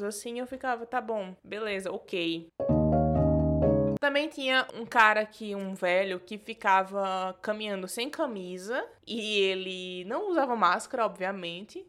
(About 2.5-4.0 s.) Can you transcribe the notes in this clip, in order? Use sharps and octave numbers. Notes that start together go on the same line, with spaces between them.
C#5
D#2 D#3 A#3 D#5
C#5 F5
D#2 D#3 C#4 D#5
D#5
C#3 G#3 D#4 C#5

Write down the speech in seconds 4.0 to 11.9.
Também tinha um cara aqui, um velho, que ficava caminhando sem camisa. E ele não usava máscara, obviamente.